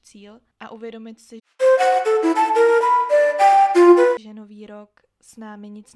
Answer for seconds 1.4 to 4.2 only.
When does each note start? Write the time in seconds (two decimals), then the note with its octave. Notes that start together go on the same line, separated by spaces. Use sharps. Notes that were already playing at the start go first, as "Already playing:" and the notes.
1.61 C5
1.79 F#5
2.05 A4
2.23 E4
2.36 A5
2.55 A#4
2.82 B5
3.10 D5
3.39 G5
3.75 F4
3.97 B4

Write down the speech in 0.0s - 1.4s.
cíl a uvědomit si,